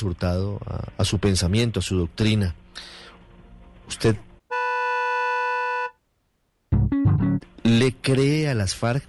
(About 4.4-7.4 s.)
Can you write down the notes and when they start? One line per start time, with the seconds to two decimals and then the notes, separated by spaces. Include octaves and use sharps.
4.51 B4 A5
6.72 C2 G#2
6.92 C#4
7.05 G2 D3 F3
7.18 D1 F#3 C#4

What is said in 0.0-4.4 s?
Hurtado, a, su pensamiento, a su doctrina. ¿Usted